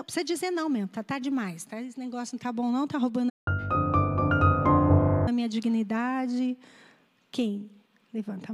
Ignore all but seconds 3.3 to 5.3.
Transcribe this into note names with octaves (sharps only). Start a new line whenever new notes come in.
G1 F6
F2 D3 D#6
G1 D6
F2 D3 D6
F6
G1 D#6
F2 D3 C6
G1